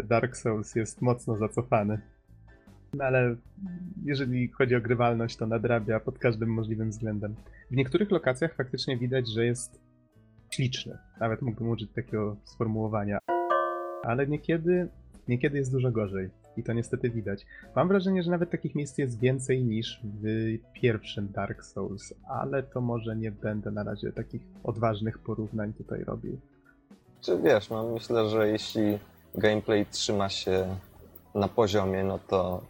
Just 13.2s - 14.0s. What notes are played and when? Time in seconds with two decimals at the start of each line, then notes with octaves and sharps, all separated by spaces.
13.28 F4 B4 C5 F5
13.50 C#5 D#5 C6 D6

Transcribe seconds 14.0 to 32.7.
ale niekiedy, niekiedy jest dużo gorzej. I to niestety widać. Mam wrażenie, że nawet takich miejsc jest więcej niż w pierwszym Dark Souls, ale to może nie będę na razie takich odważnych porównań tutaj robił. Czy wiesz, no myślę, że jeśli gameplay trzyma się na poziomie, no to,